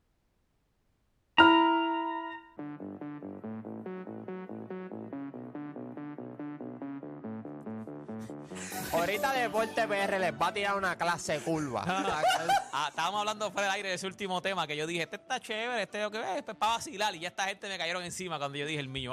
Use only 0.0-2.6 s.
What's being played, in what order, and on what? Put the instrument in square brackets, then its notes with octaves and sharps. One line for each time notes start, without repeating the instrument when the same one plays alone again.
[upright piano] E4 B5 F6 [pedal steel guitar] A#5